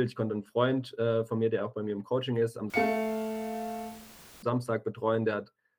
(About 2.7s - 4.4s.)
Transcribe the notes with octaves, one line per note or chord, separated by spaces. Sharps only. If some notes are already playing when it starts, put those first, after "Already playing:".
A3 F5 C#7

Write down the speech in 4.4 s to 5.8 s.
Samstag betreuen. Der, hat,